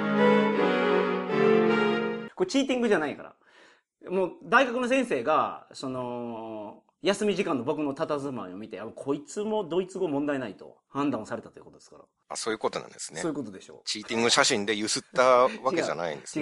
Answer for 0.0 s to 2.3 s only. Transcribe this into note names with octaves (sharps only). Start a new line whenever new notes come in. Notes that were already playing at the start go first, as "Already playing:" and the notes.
Already playing: D#3 G#3 C#4
A4 B4
F#3 B3 D4 G#4 A#4
D3 F3 A3 G4 A4
G#4 A#4